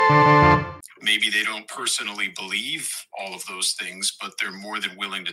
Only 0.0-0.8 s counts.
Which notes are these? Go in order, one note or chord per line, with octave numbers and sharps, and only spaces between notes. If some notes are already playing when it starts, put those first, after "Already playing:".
Already playing: A4 C5
D3
D3
F2